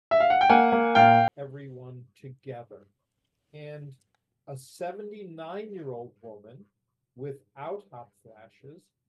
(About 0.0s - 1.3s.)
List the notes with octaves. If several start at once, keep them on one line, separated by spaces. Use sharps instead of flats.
E5
F5
F#5
G5
A#3 F#5 G#5
A#3
A#2 F5 G5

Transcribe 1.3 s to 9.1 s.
everyone together. And a 79 year old woman without hot flashes